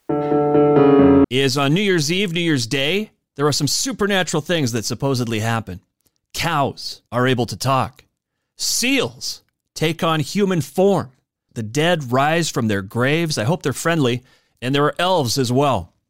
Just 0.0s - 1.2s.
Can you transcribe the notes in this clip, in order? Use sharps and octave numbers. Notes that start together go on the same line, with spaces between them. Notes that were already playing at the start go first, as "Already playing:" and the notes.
D3
D3
D3
C#3
F#2